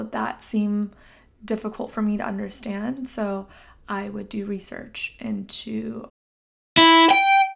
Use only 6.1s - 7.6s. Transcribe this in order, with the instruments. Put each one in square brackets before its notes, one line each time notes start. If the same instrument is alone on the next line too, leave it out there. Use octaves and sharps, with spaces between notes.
[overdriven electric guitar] E4
G5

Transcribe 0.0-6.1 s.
that seem difficult for me to understand. So I would do research into